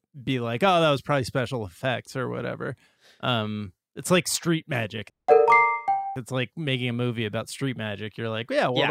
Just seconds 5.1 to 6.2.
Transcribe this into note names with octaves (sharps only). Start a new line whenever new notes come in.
A4 A#4 D5 F#5
A#5 D6 C7
G5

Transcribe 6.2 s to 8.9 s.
It's like making a movie about street magic. You're like, yeah, well, Yeah.